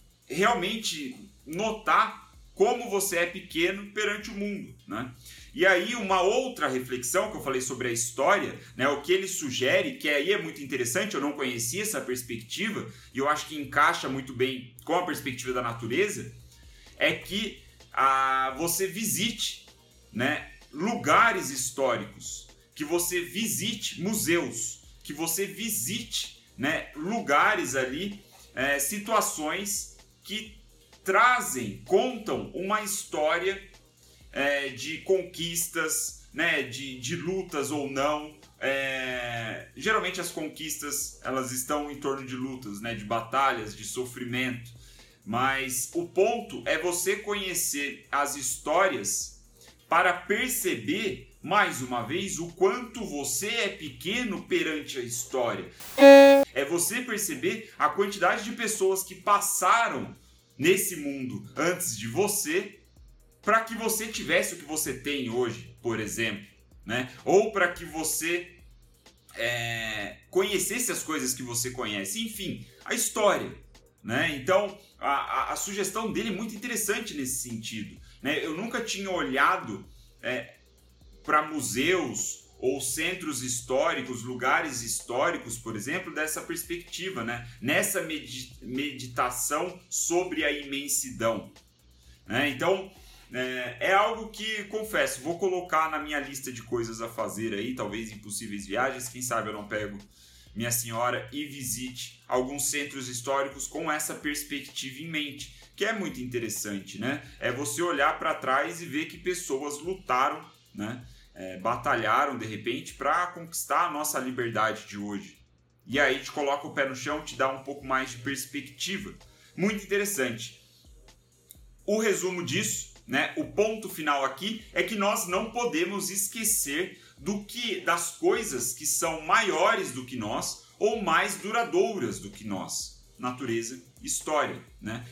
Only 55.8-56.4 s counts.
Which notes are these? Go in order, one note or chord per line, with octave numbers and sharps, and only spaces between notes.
C#4